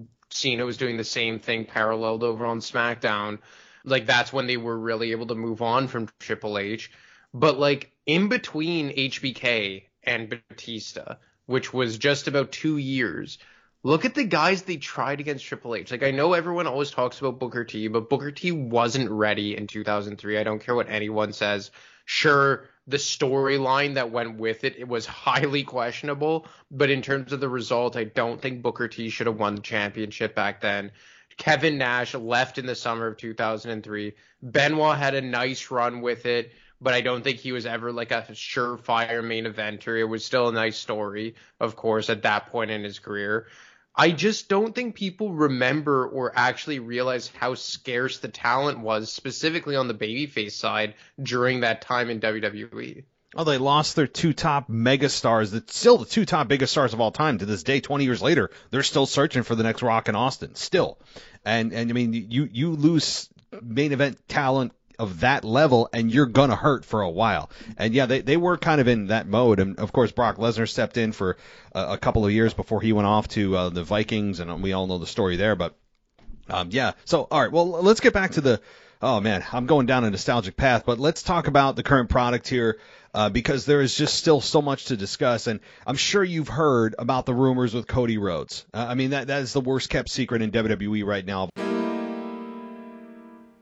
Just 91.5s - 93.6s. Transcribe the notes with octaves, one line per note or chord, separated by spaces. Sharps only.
G3 A3 A#3 E4 G4 D#5